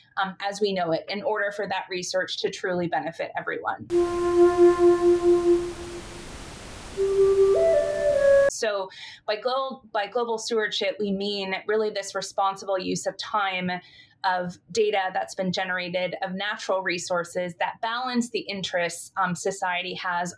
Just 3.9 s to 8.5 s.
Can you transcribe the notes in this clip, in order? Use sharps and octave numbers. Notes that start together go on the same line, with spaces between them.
F4
G4
G4
G4
E5
D5
C#5